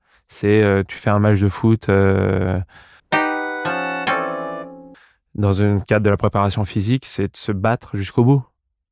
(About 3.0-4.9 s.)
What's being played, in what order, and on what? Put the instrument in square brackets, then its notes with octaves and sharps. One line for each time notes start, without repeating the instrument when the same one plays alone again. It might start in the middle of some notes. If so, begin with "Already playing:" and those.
[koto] D#4 G4 [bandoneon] B4 F#5
[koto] F3 [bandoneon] C#4 F#5 A5
[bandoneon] E3 D5 [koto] C4 C#4 A4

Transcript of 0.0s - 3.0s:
C'est euh, tu fais un match de foot euh,